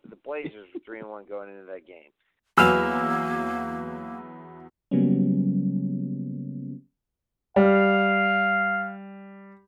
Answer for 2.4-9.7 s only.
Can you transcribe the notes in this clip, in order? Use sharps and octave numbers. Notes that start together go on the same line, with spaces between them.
E2 F#3 A#3 B4 G#5 E6 F6 F7
C#3 F#3 G3 A#3 B3 C#4
G3 F5